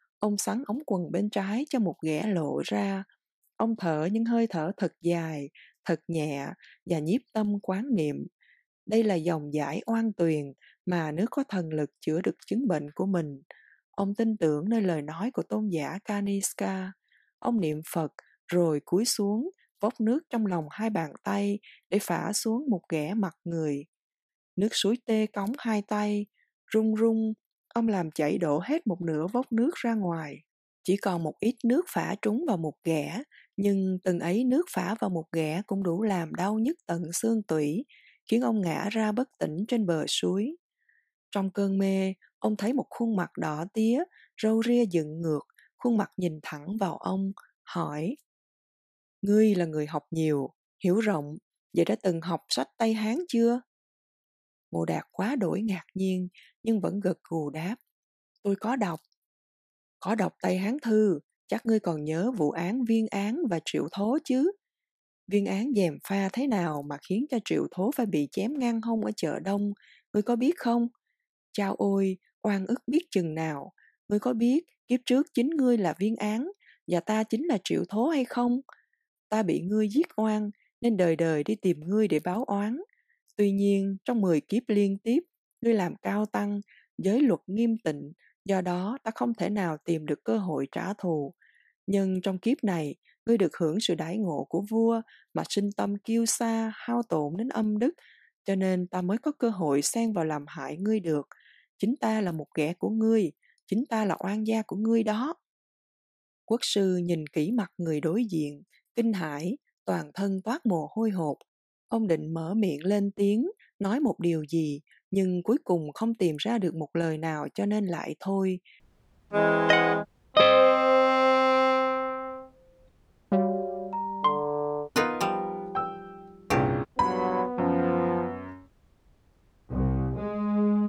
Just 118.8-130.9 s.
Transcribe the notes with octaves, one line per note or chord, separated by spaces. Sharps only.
E3 G#3 C4
D#5 F#5
C4 C5 D#5
G3 F#4 C#5 F5
A#5
D3 C6
B3 D#4 F4 A#4 B4
F3 G3
G5 E6
C2 G2 A#2 C#3 G4
G2 A#2 F#3 B3 B5
F#2 F3
C2
G#3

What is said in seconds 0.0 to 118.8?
ông sắn ống quần bên trái cho một ghẻ lộ ra. Ông thở những hơi thở thật dài, thật nhẹ và nhiếp tâm quán niệm. Đây là dòng giải oan tuyền mà nếu có thần lực chữa được chứng bệnh của mình. Ông tin tưởng nơi lời nói của tôn giả Kaniska. Ông niệm Phật rồi cúi xuống, vốc nước trong lòng hai bàn tay để phả xuống một ghẻ mặt người. Nước suối tê cống hai tay, rung rung, ông làm chảy đổ hết một nửa vốc nước ra ngoài. Chỉ còn một ít nước phả trúng vào một ghẻ, nhưng từng ấy nước phả vào một ghẻ cũng đủ làm đau nhức tận xương tủy, khiến ông ngã ra bất tỉnh trên bờ suối. Trong cơn mê, ông thấy một khuôn mặt đỏ tía, râu ria dựng ngược, khuôn mặt nhìn thẳng vào ông, hỏi Ngươi là người học nhiều, hiểu rộng, vậy đã từng học sách Tây Hán chưa? ngô Đạt quá đổi ngạc nhiên, nhưng vẫn gật gù đáp. Tôi có đọc. Có đọc Tây Hán Thư, chắc ngươi còn nhớ vụ án viên án và triệu thố chứ? Viên án dèm pha thế nào mà khiến cho triệu thố phải bị chém ngang hông ở chợ đông, ngươi có biết không? Chao ôi, oan ức biết chừng nào, ngươi có biết kiếp trước chính ngươi là viên án và ta chính là triệu thố hay không? Ta bị ngươi giết oan nên đời đời đi tìm ngươi để báo oán. Tuy nhiên, trong 10 kiếp liên tiếp, ngươi làm cao tăng, giới luật nghiêm tịnh, Do đó ta không thể nào tìm được cơ hội trả thù. Nhưng trong kiếp này, ngươi được hưởng sự đãi ngộ của vua mà sinh tâm kiêu xa, hao tổn đến âm đức, cho nên ta mới có cơ hội xen vào làm hại ngươi được. Chính ta là một kẻ của ngươi, chính ta là oan gia của ngươi đó. Quốc sư nhìn kỹ mặt người đối diện, kinh hãi, toàn thân toát mồ hôi hột. Ông định mở miệng lên tiếng, nói một điều gì, nhưng cuối cùng không tìm ra được một lời nào cho nên lại thôi.